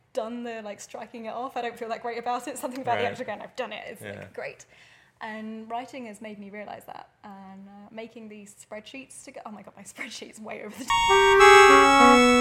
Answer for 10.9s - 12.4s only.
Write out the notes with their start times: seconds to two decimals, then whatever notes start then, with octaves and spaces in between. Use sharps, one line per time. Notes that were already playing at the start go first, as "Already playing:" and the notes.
Already playing: A#5 C#6
11.09 G4
11.39 G#4 C#6 E6
11.69 C#4
11.99 B3